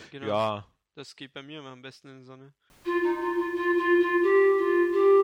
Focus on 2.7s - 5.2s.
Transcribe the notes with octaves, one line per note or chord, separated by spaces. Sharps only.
F4
D#4
F4
F4
F4
F4
F4
G4
F4
G4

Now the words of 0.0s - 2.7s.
Genau. Ja, Das geht bei mir immer am besten in die Sonne.